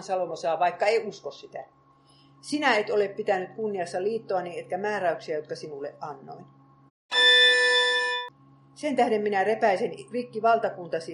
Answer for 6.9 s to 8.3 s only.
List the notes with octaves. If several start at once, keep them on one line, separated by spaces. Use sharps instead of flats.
B4 A6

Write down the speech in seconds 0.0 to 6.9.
Salomo saa, vaikka ei usko sitä. Sinä et ole pitänyt kunniassa liittoani, etkä määräyksiä, jotka sinulle annoin.